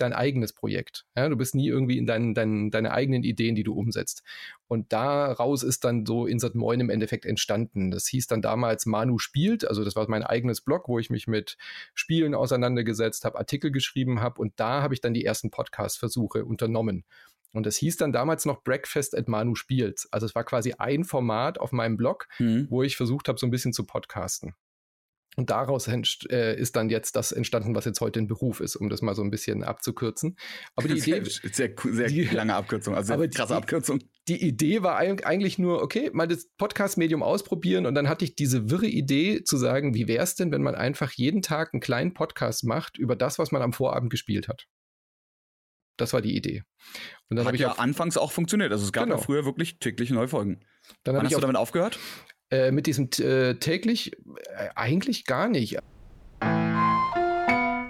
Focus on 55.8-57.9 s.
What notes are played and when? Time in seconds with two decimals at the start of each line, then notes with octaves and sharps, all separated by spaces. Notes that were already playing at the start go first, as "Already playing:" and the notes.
56.42 A2 E3
56.77 C6
57.16 F4 F5
57.48 B3 C#7